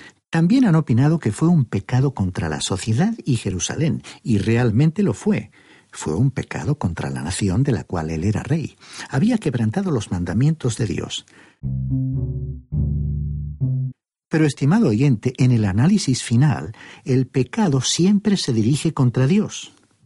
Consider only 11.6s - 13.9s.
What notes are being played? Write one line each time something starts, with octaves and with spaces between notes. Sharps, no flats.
C2
C3
C#2 B2
D2 G#2 B2
C3 B3